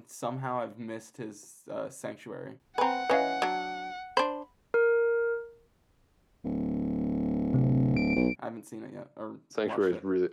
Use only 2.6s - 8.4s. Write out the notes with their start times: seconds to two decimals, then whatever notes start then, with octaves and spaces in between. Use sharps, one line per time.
2.78 C4 B4 F#5 G#5 A#5
3.10 E3 C#4 B4 D#5 F5
3.42 F#3 D4
4.17 D4 C5 B5
4.74 A#4
6.44 D1
7.54 C3
7.97 D7
8.16 B1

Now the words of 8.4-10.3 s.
I haven't seen it yet. Or Sanctuary is really.